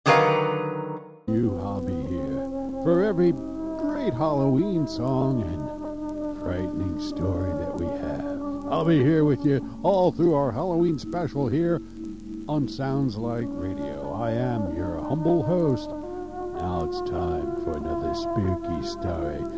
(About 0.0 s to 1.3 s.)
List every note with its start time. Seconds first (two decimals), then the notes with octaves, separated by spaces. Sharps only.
0.06 D3 D#3 F#3 A#4 B4 F5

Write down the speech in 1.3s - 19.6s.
you. I'll be here for every great Halloween song and frightening story that we have. I'll be here with you all through our Halloween special here on Sounds Like Radio. I am your humble host. Now it's time for another spooky story.